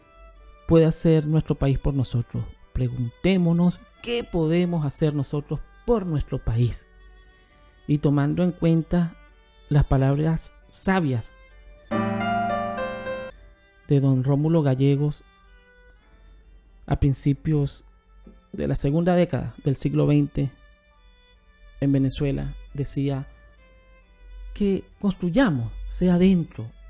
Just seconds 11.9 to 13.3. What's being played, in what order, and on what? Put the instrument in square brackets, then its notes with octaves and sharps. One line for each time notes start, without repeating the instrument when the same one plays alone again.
[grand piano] A2 G3 D5
F5
D5
C5
C5